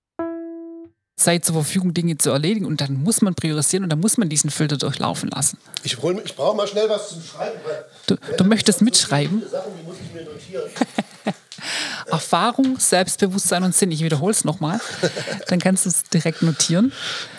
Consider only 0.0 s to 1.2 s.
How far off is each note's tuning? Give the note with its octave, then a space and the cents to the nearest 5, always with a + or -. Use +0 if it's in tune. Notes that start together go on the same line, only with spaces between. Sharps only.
E4 +15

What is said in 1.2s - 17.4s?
Zeit zur Verfügung, Dinge zu erledigen und dann muss man priorisieren und dann muss man diesen Filter durchlaufen lassen. Ich, ich brauche mal schnell was zum Schreiben. du, du möchtest mitschreiben? Sachen, die muss ich mir notieren. Erfahrung, Selbstbewusstsein und Sinn. Ich wiederhole es nochmal. Dann kannst du es direkt notieren.